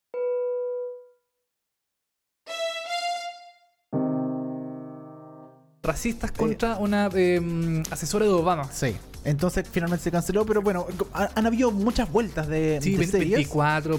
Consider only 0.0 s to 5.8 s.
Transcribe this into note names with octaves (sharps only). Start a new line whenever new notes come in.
B4
E5
F5
C3 D#3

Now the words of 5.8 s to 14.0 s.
racistas contra una mm, asesora de Obama. Sí, entonces finalmente se canceló, pero bueno, ha- han habido muchas vueltas de, Sí, de 20, series. 24,